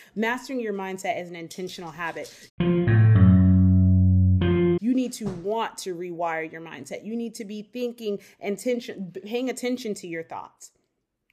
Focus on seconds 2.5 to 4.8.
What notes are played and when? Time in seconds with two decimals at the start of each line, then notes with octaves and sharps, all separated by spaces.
2.60 F3
2.87 A2
3.15 F#2
4.41 F3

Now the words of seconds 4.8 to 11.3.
You need to want to rewire your mindset. You need to be thinking intention, paying attention to your thoughts.